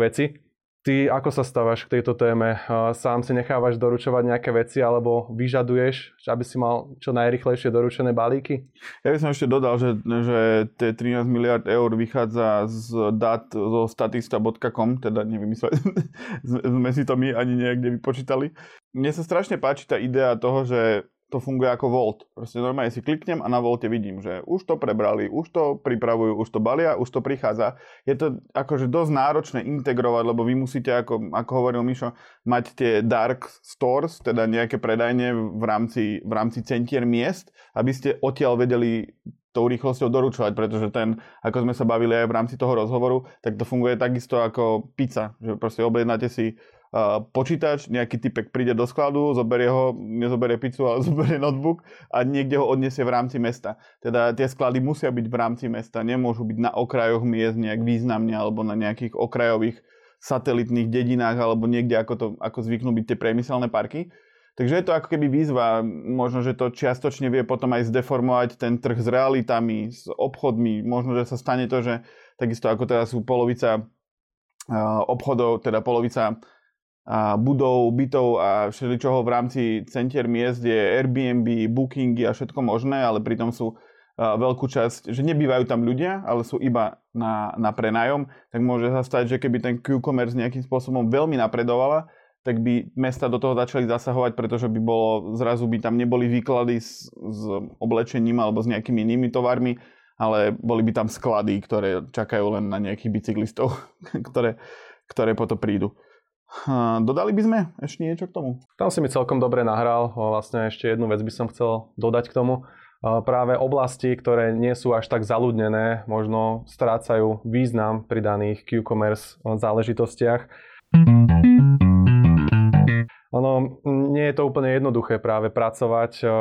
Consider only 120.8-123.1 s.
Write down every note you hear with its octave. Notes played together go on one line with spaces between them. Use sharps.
E3
A#2
E2
B3
C#3
F#2
B2
E2
D2
A2
G1
A#2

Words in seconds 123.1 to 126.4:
Ono, nie je to úplne jednoduché práve pracovať